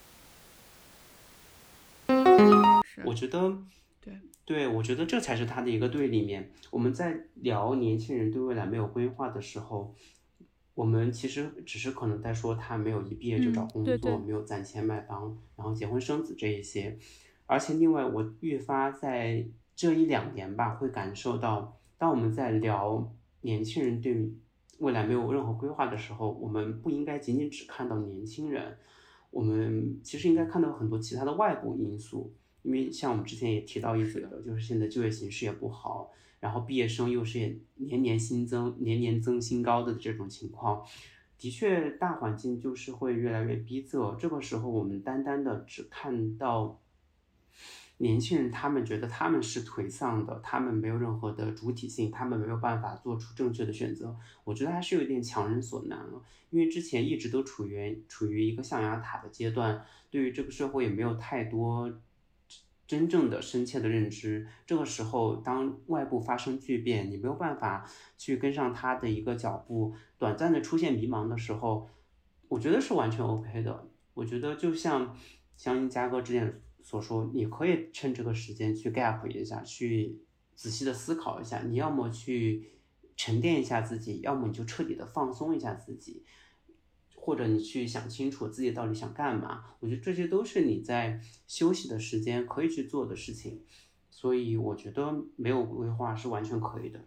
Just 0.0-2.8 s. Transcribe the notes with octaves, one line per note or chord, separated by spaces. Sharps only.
C4
F#4
G#3
D#6
A#5